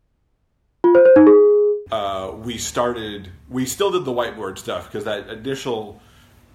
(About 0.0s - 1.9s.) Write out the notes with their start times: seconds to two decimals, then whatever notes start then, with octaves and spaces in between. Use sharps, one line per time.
0.84 F4
0.95 C5
1.05 C5
1.16 D#4
1.27 G#4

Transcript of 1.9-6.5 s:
Uh, we started. We still did the whiteboard stuff because that initial